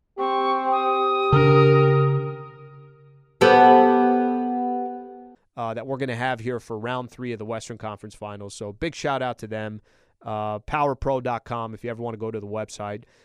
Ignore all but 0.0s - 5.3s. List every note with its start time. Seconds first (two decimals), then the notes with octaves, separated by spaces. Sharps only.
0.19 C4 G4 C#6
0.72 D#6
1.32 C#3 D4 A#4
3.41 B3 G4 A4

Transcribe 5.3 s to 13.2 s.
uh, that we're going to have here for round three of the Western Conference Finals. So big shout out to them. Uh, powerpro.com if you ever want to go to the website.